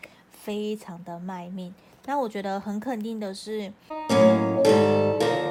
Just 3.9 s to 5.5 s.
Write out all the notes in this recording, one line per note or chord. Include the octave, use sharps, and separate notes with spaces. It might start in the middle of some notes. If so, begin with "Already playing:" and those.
Already playing: D#4
A2 F#3 A#3 C#4
G#2 D#3 G3 A4
D#2 D3 F3 A#4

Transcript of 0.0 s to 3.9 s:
非常的卖命。那我觉得很肯定的是，